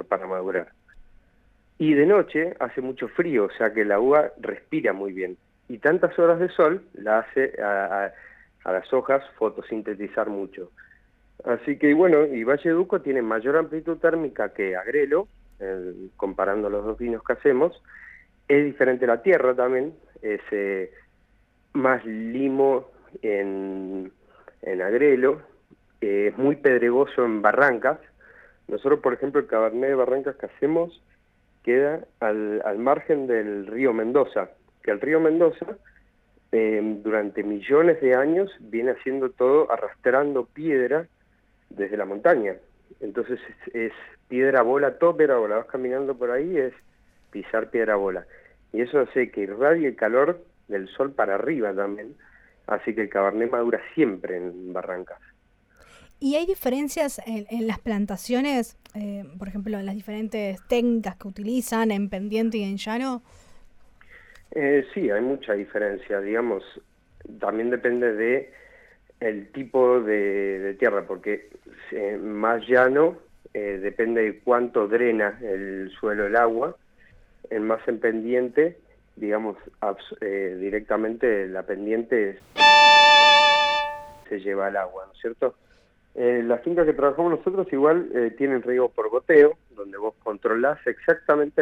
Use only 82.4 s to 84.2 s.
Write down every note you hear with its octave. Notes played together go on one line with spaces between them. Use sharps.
D5 A5